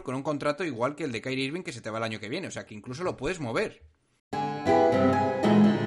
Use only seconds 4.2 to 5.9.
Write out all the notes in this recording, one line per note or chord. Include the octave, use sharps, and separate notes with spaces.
D3 G#5
B3 E4 G4 G#4
G2 C3
G#5
A#2 E3 G#3 F#4 A4 D#5
D3